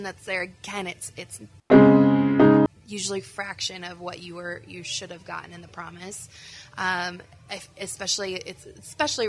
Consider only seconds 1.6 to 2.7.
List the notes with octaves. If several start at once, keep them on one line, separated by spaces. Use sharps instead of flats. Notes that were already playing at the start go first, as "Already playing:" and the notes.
C#3 G#3 C4
C#3 G#3 D#4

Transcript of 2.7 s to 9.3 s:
usually fraction of what you were you should have gotten in the promise. Um, especially it's especially